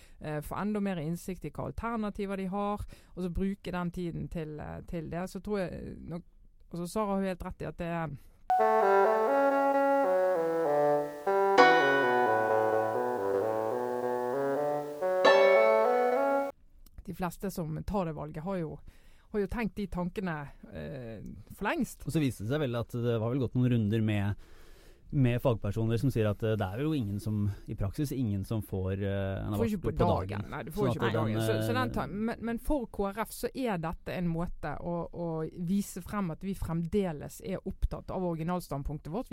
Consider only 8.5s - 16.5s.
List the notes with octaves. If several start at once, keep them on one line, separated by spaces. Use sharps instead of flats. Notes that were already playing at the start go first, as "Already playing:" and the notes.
Already playing: F#5
A3
G3
A3
C#4
C#4
C#4
F#3
E3
D3
G3
E3 F#4 B4 F#5 C#6
C#3
B2
A2
A2
A2
B2
G2
G2
A2
B2
B2
C#3
D3
F#3
G3 C#5 E5 A5
A3
B3
B3
C#4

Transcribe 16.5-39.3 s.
de fleste som tar det valget, har jo, har jo tenkt de tankene eh, for lengst. Og Så viste det seg vel at det var vel gått noen runder med, med fagpersoner som sier at eh, det er jo ingen som i praksis ingen som får uh, en abort på, på, dagen. Nei, du får sånn ikke på dagen. Så, så den, men, men, for KrF så er dette en måte å, å, vise frem at vi fremdeles er opptatt av originalstandpunktet vårt.